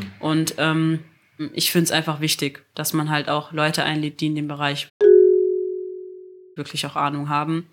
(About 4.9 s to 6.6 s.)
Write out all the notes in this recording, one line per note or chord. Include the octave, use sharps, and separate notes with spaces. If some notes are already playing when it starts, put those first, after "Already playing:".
F#4 G#4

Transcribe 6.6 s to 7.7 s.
wirklich auch Ahnung haben.